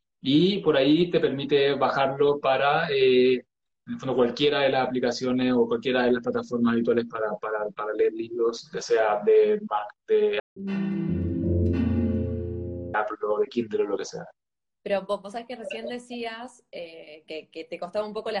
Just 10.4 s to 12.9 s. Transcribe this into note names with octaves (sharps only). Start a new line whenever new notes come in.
G3
E3
E3
F2
F2
F2
A#2
A#2
A#2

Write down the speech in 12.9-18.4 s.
Apple o de Kindle o lo que sea. Pero vos, vos sabés que recién decías eh, que, que, te costaba un poco la